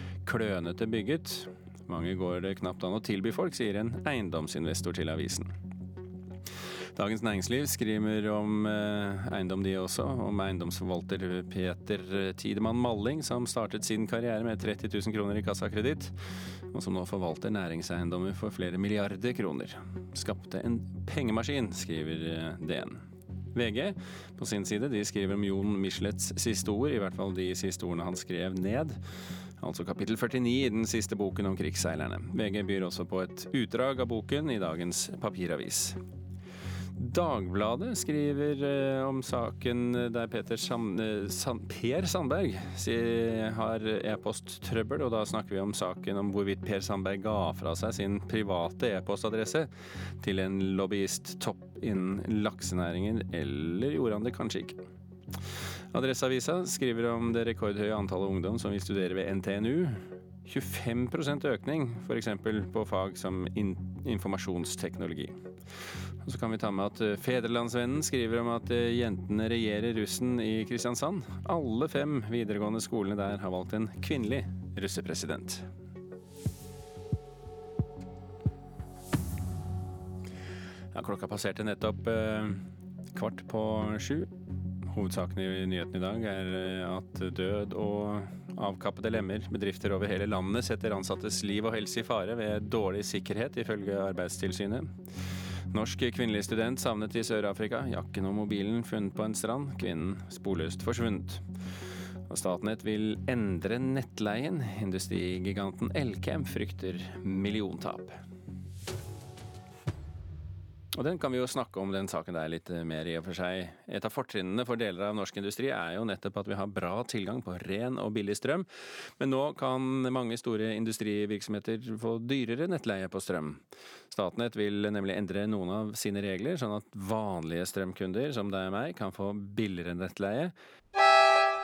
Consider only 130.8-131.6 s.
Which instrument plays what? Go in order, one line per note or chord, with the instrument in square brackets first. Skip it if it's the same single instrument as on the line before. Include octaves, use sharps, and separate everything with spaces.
[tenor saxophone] G4 [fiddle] E5 G#5